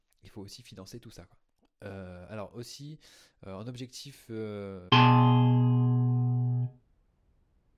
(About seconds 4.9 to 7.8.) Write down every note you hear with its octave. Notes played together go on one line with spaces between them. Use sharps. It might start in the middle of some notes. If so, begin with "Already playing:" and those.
B2 G#4 A5 C6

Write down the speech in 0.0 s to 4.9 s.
il faut aussi financer tout ça. alors aussi, en objectif